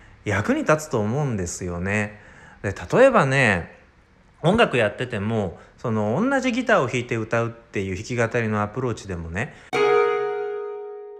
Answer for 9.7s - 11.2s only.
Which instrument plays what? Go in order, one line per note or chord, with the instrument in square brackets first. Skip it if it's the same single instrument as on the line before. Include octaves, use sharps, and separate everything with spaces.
[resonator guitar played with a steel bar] G#4 A#4 F#5